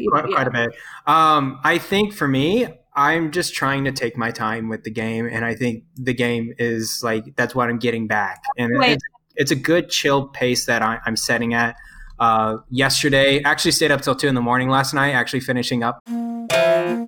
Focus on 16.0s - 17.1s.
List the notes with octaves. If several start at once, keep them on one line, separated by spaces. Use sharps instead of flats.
A#3
E3 F3 E5
A#3